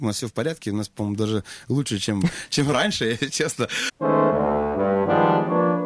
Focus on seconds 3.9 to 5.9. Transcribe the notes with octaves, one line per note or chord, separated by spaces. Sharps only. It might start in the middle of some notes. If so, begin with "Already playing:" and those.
D#3 G#3 A3 B3 C#4 C5
D2
G2
D#3 F3 G3 G#3 B3 D4
F3 A#3 D4 B4 C#5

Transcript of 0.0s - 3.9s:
у нас все в порядке, у нас, по-моему, даже лучше, чем, чем раньше, если честно.